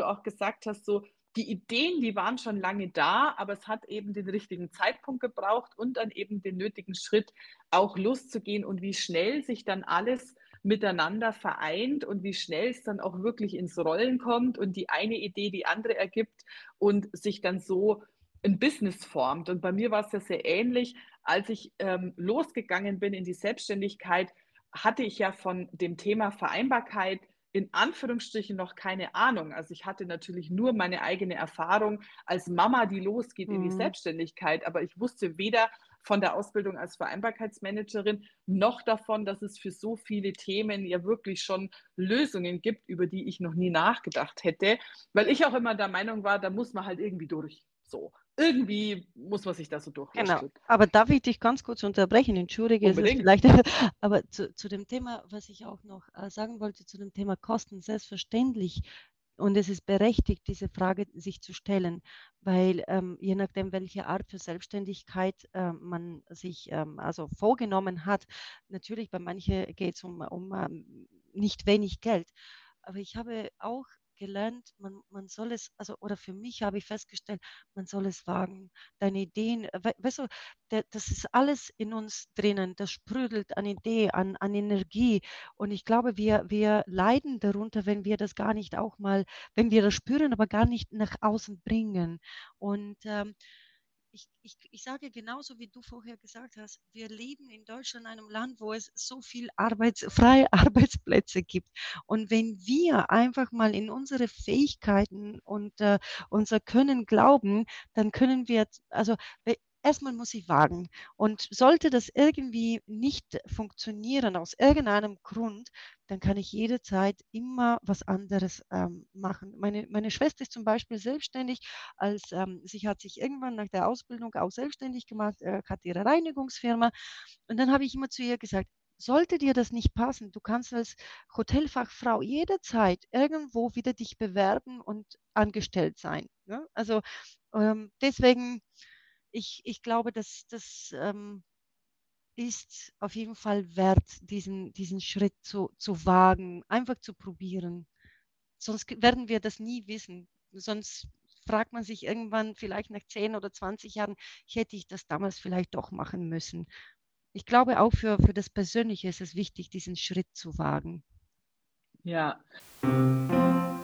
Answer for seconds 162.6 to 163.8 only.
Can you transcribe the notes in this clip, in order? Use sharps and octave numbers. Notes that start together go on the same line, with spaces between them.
C3
F3 C4